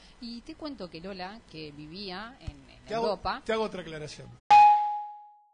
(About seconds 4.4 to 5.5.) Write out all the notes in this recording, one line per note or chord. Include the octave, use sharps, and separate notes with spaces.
G#5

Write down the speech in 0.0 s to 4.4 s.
y te cuento que Lola, que vivía en, en Te hago, Europa, te hago otra aclaración.